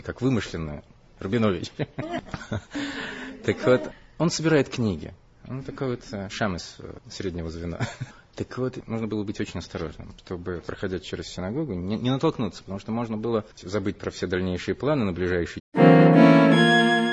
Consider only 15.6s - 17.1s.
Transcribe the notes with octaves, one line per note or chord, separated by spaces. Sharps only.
D3 E3 F#3 A#3 C4
E3 A3 A#3 C#4 E4
A#3 F4 G#6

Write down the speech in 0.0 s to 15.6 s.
как вымышленную, Рубинович. Так вот, он собирает книги. Он такой вот э, шамес э, среднего звена. Так вот, нужно было быть очень осторожным, чтобы, проходя через синагогу, не, не натолкнуться, потому что можно было забыть про все дальнейшие планы на ближайший